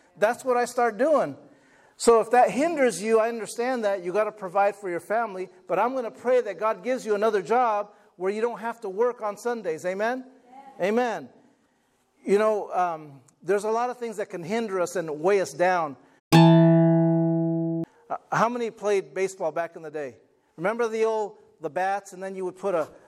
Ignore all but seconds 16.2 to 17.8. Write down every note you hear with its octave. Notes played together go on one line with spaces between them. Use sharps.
E3 A5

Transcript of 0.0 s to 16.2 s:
That's what I start doing. So if that hinders you, I understand that. You got to provide for your family. But I'm going to pray that God gives you another job where you don't have to work on Sundays. Amen? Amen. You know, um, there's a lot of things that can hinder us and weigh us down.